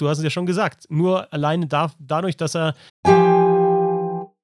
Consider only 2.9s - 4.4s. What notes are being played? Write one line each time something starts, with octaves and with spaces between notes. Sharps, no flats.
E3 F3 G4 G5 G#5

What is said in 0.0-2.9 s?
Du hast es ja schon gesagt. Nur alleine da, dadurch, dass er